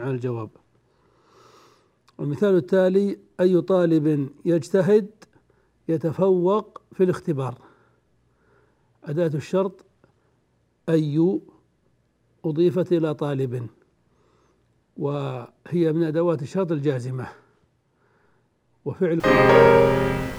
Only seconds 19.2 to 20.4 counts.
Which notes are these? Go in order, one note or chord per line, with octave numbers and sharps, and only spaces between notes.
F2 C3 F3 G#3 C5 D#5
A#4 C#5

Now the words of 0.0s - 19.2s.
على الجواب. المثال التالي أي طالب يجتهد يتفوق في الاختبار. أداة الشرط أي أضيفت إلى طالب. وهي من أدوات الشرط الجازمة. وفعل